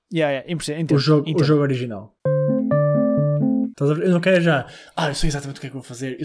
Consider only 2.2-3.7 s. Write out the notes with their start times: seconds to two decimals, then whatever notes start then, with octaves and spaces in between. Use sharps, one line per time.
2.25 D3 C5
2.48 A3 C4
2.71 D3 D5
2.95 A3 C4
3.17 D3
3.41 A3 C4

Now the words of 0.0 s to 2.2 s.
Yeah, yeah. Entendo, o, jogo, entendo. o jogo original.